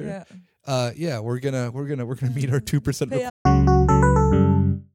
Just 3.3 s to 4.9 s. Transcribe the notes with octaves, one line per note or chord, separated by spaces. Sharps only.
C#2 C#3 F#3 F#4
F#4
C#2 C#3 F#3 A4
B4
A4
F#2 C#3 G3